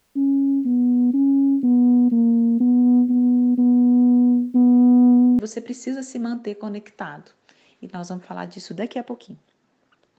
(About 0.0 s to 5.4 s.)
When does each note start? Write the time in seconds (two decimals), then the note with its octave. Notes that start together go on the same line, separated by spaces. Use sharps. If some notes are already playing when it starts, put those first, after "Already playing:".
0.16 C#4
0.65 B3
1.14 C#4
1.63 B3
2.12 A#3
2.60 B3
3.10 B3
3.58 B3
4.55 B3